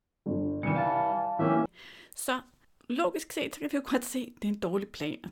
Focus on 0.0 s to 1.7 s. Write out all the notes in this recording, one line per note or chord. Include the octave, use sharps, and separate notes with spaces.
G1
C2 D#3 E3 G3 C#7
F5 A5
E3 A#3 C#4 G4 E5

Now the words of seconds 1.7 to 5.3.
så logisk set, så kan vi jo godt se, at det er en dårlig plan at